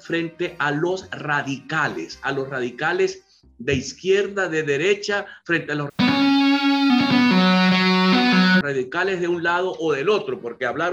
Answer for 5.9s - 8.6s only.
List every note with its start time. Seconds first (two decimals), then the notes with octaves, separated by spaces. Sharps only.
6.00 B3
6.09 C#4
6.90 B3
7.01 C#4
7.11 B3
7.31 F#3
7.71 F#3
8.12 B3
8.32 F#3